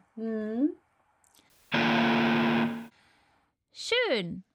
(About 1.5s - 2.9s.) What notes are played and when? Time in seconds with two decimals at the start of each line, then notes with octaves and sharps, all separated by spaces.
1.74 D#3 A3 A#3 D4 F4 A4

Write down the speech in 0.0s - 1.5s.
Mhm.